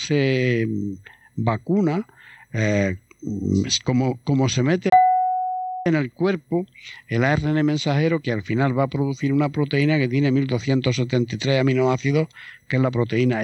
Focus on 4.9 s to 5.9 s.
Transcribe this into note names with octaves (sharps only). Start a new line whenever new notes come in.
F#5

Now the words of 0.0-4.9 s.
se mm, vacuna, eh, como, como se mete